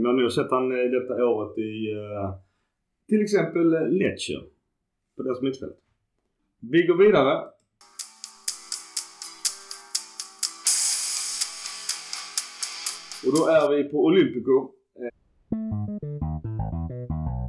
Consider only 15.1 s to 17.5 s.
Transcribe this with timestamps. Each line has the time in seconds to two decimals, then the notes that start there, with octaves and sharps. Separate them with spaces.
15.52 A3
15.71 G#2
15.88 G#3
16.02 D3
16.21 D#2
16.44 A2
16.59 G#1
16.72 E2
16.90 B2
17.09 D#2
17.26 B1